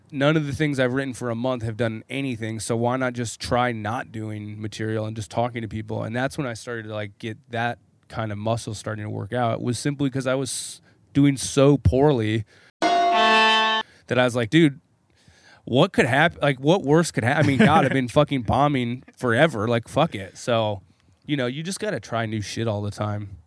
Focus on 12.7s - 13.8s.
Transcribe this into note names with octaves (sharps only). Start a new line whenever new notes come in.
F#4 F5
A3